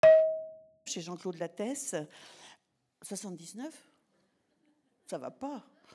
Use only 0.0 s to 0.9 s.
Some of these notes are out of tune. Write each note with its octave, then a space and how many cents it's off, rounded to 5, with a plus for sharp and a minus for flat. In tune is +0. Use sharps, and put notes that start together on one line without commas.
D#5 +35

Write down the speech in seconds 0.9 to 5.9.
chez Jean-Claude Lattès. 79 Ça va pas,